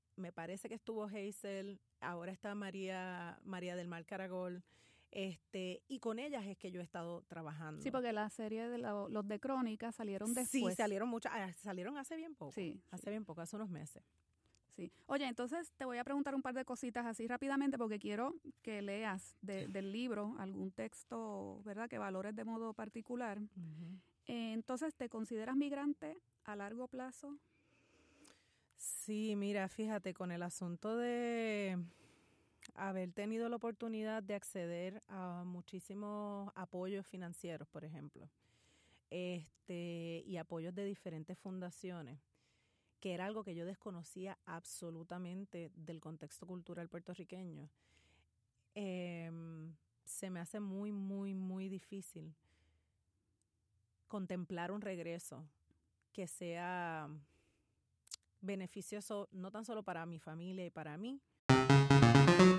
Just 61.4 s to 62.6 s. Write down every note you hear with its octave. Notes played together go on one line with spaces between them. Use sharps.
C3
C#3
C#3
A#2
C#3
F3
F#3